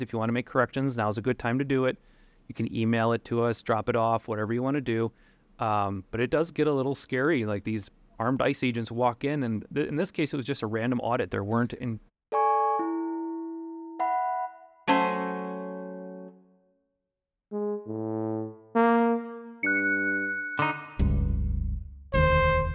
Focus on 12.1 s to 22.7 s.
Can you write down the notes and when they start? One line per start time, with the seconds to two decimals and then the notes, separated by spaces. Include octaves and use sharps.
12.32 A4 D5 G#5 C#6
12.79 E4
13.99 E5 F#5 B5
14.87 F#3 A3 C#4 C5
17.52 G#3
17.86 A2
18.75 A#3
19.63 G2 F#6 C#7
20.59 D3 D#4
20.99 F1 C#2 G2
22.13 E1 D2 D#3 C5